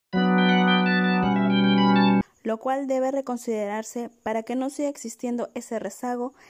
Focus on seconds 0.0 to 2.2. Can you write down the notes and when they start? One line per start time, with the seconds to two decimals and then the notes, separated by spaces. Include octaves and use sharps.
0.13 F#3 B3 D4 B5
0.38 G5
0.49 F#5
0.68 G5
0.86 A5
1.04 A5
1.22 B2 G3 C#4 F#5
1.36 E5
1.50 G5
1.64 G5
1.78 B5
1.96 A5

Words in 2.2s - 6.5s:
lo cual debe reconsiderarse para que no siga existiendo ese rezago